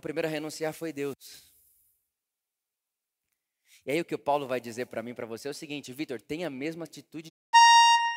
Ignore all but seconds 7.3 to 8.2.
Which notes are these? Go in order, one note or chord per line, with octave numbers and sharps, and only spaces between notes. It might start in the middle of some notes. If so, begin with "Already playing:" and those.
A#5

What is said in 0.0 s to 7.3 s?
primeiro a renunciar foi Deus. E aí o que o Paulo vai dizer para mim, para você é o seguinte, Vitor, tenha a mesma atitude